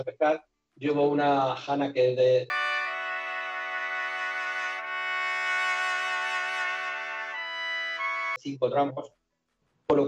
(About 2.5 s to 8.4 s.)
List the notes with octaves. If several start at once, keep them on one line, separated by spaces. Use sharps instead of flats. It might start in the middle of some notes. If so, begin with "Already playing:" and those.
Already playing: B3 D4 F#4 D5
E5
E5
A3 D4 F#4 F#5
A5
B3 E4 B5
C#6